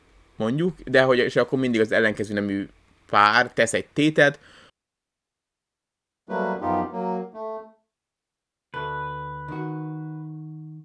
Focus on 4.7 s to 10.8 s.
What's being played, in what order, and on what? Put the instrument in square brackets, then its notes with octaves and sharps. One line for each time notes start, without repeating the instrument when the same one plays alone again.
[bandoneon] F#3 G3 A3 A#3 B4
F#2 F3 B3 D#4 F4 G4
F#3 A#3
A3
[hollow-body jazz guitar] D2 A4 [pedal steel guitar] B4
[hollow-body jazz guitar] D#3 F#4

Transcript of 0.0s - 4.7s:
mondjuk, de hogy és akkor mindig az ellenkező nemű pár tesz egy tétet,